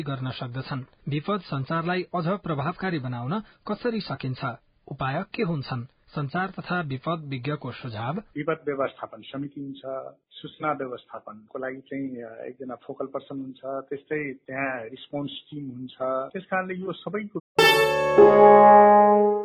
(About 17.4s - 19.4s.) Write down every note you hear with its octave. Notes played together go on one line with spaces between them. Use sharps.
D2 A4 C#5
G#3 G#4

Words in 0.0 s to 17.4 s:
गर्न सक्दछन्? विपद संचारलाई अझ प्रभावकारी बनाउन कसरी सकिन्छ? उपाय के हुन्छन्? संचार तथा विपद विज्ञको सुझाव। विपद व्यवस्थापन समिति हुन्छ सूचना व्यवस्थापनको लागि चाहिँ एकजना फोकल पर्सन हुन्छ त्यस्तै त्यहाँ रिस्पोन्स टिम हुन्छ। त्यस कारणले यो सबैको